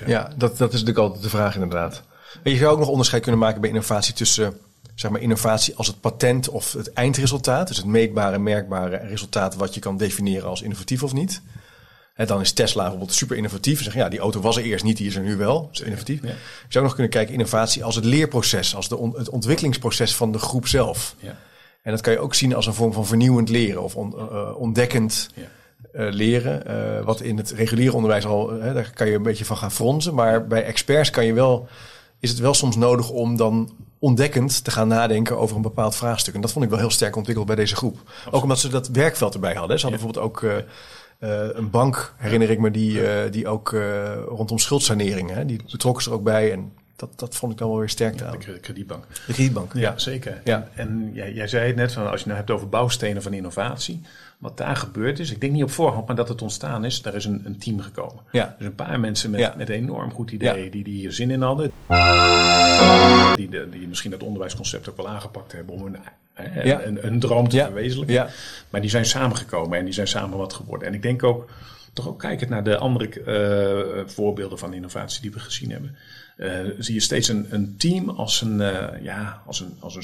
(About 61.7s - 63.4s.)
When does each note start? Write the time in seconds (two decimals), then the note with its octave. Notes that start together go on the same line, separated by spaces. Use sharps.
61.89 F2 F5 E6 D#7
62.78 F#2 F#3 B3 F5 C#6